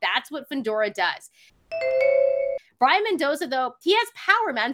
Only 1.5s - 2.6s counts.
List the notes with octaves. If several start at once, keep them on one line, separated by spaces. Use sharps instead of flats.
E5
C5
E5
C#5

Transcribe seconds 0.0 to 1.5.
That's what Fundora does.